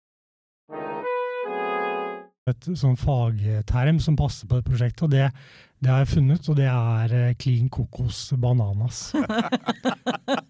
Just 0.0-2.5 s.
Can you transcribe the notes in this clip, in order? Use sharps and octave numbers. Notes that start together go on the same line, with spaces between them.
C#2 D3 D#3 G#3 A3 D#4
B4
F#3 A3 B3 C4 G#4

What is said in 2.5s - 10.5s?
et sånn fagterm som passer på et prosjekt. og det, det har jeg funnet, og det er clean kokos bananas.